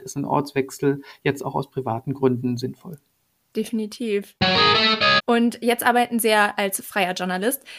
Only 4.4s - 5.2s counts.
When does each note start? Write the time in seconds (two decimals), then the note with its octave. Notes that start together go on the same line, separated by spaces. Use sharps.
4.42 F#3
4.55 G#4 A#4
4.75 A4 E5
5.01 C#5 D#5